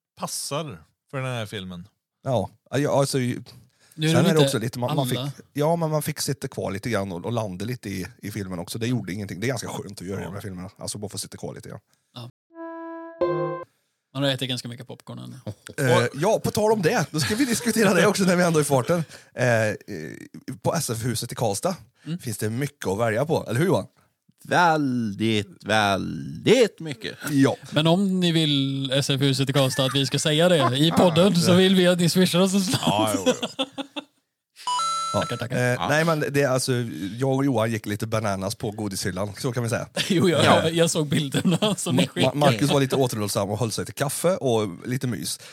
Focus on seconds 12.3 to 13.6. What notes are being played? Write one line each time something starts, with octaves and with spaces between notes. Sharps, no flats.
E4
D#3 F4 C5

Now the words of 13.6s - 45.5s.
Man har ätit ganska mycket popcorn än. Eh, ja, på tal om det, då ska vi diskutera det också när vi ändå är i farten. Eh, eh, på SF-huset i Karlstad Mm. finns det mycket att välja på, eller hur Johan? Väldigt, väldigt mycket. Ja. Men om ni vill SF-huset i Karlstad att vi ska säga det i podden så vill vi att ni swishar oss en slant. Ja, jo, jo. Ja. Tackar, tackar. Eh, Nej men det är alltså, jag och Johan gick lite bananas på godishyllan, så kan vi säga. Jo, jag, Ja. jag, jag såg bilderna som ni Ma- skickade. Marcus var lite återhållsam och höll sig till kaffe och lite mys.